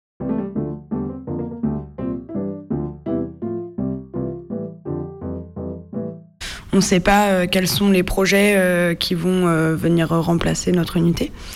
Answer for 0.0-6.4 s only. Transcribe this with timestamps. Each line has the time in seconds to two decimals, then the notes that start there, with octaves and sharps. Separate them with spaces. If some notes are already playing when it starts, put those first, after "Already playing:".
0.20 C2 C3 E3 G3
0.29 A3
0.38 G3
0.55 D2 D3 F3 A3
0.91 E2 D3 G3 A3
1.09 C4
1.27 F2 D3 F3 A#3
1.39 A#3
1.51 A#3
1.63 D2 D3 G3 A3
1.98 C2 A#2 F3 C4
2.29 E4
2.35 G2 E3 G3 D4
2.70 D2 D3 F3
3.06 E2 C3 E3 G3 E4
3.42 A2 F3 F4
3.78 C2 C3 G3
4.14 C2 C3 E3 F4
4.50 A2 E3 G3
4.85 F2 D3 F3 G4
5.21 F2 E3 G3
5.56 F2 E3 G3
5.93 A2 E3 G3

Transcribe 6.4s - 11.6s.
on sait pas euh, quels sont les projets euh, qui vont venir remplacer notre unité.